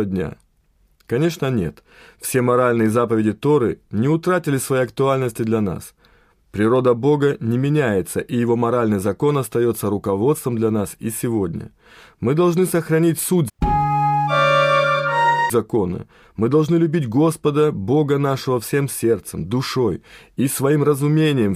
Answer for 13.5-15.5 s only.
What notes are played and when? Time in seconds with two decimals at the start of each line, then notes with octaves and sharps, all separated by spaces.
13.62 D3 G#4 G#5
14.30 C#5 D5 E5 D6 F6 G6
15.10 B4 A#5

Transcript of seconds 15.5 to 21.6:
закона. Мы должны любить Господа, Бога нашего всем сердцем, душой и своим разумением